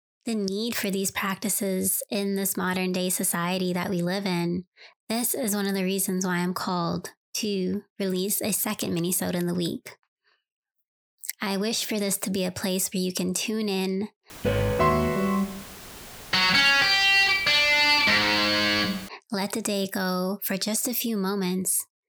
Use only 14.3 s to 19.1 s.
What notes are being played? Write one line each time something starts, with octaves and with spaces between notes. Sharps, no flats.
G#1 G#3 B4 C#5
D#2 F#4 E5 C6
G3
F#3
C#4
G4
D4
G#2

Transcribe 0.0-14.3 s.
the need for these practices in this modern day society that we live in, this is one of the reasons why I'm called to release a second minisode in the week. I wish for this to be a place where you can tune in,